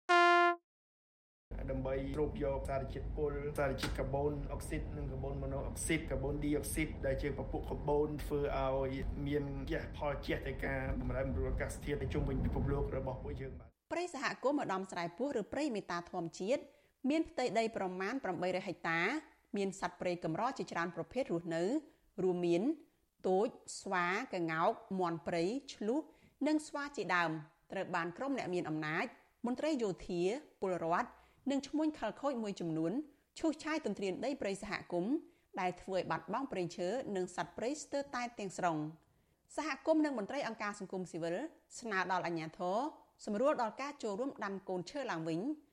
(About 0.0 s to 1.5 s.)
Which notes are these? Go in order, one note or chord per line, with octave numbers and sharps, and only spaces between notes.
F4